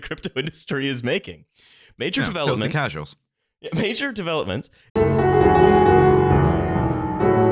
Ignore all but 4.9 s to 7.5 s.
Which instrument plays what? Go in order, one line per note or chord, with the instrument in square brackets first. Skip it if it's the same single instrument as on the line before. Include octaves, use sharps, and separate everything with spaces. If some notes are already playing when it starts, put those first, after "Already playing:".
[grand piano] F#1 A3 A4
F#4
G#4
E2 C#3 E3 F#4
F#4
G#3 G#4
F#1 F#4
E2 C#3 E3
B1
A2 F#3 A3 F#4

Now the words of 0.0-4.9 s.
crypto industry is making. Major Yeah, developments casuals. Major developments